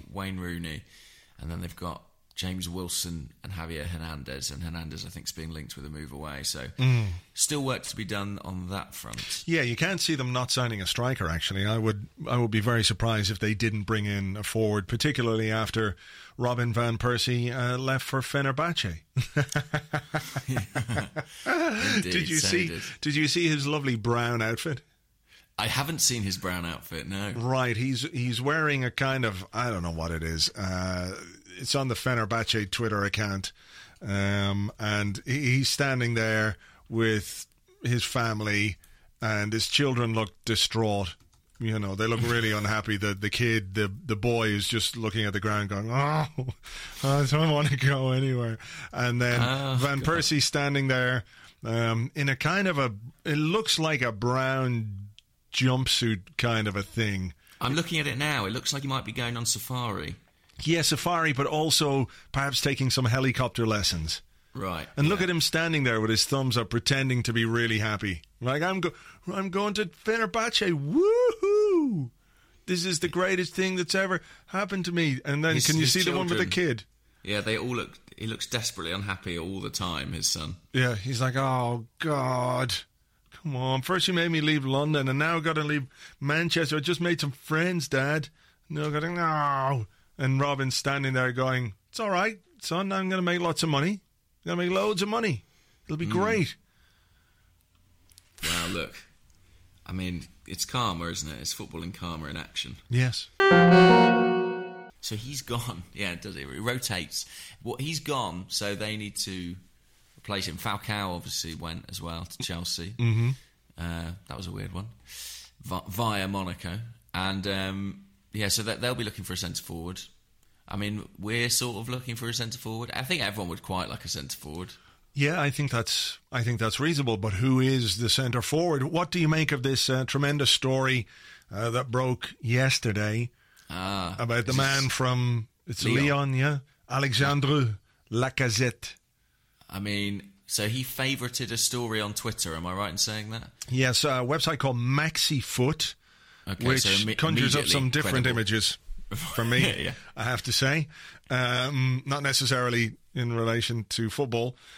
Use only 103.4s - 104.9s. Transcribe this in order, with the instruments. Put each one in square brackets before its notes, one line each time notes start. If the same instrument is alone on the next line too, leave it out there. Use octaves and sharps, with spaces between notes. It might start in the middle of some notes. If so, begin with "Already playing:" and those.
Already playing: [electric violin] G4
[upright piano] F3
[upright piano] F#3 [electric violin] F#4
[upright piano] A#3